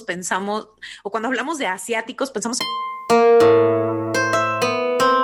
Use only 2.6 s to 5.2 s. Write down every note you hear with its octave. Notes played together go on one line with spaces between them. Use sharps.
C6
A#3
A2
C5
E5
B3
C4